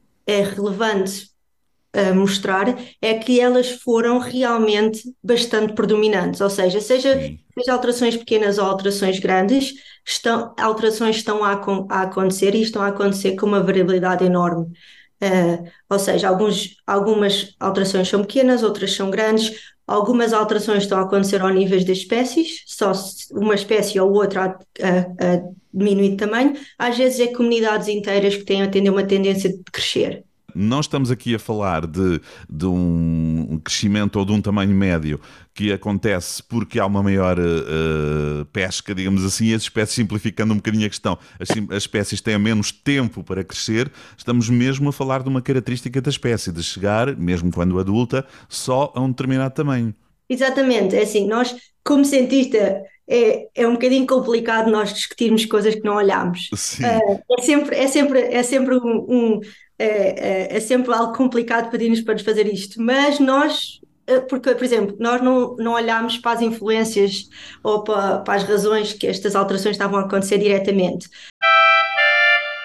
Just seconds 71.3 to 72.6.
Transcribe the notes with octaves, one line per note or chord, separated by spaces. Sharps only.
E5 G5
D5 F5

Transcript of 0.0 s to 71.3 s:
é relevante a mostrar é que elas foram realmente bastante predominantes, ou seja, seja, seja alterações pequenas ou alterações grandes, estão, alterações estão a, a acontecer e estão a acontecer com uma variabilidade enorme. Uh, ou seja, alguns, algumas alterações são pequenas, outras são grandes, algumas alterações estão a acontecer ao nível das espécies, só uma espécie ou outra a, a, a diminuir de tamanho, às vezes é comunidades inteiras que têm a uma tendência de crescer não estamos aqui a falar de, de um crescimento ou de um tamanho médio que acontece porque há uma maior uh, pesca, digamos assim, as espécies, simplificando um bocadinho a questão, as, as, espécies têm menos tempo para crescer, estamos mesmo a falar de uma característica da espécie, de chegar, mesmo quando adulta, só a um determinado tamanho. Exatamente, é assim, nós, como cientista, é, é um bocadinho complicado nós discutirmos coisas que não olhamos. Uh, é sempre, é sempre, é sempre um, um é, é, é, sempre algo complicado pedir-nos para nos fazer isto, mas nós, eh, porque, por exemplo, nós não, não olhamos para as influências ou para, para as razões que estas alterações estavam a acontecer diretamente.